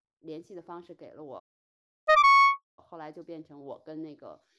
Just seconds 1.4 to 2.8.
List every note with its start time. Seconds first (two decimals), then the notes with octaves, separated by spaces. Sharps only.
2.09 D#5
2.16 D6
2.24 C#6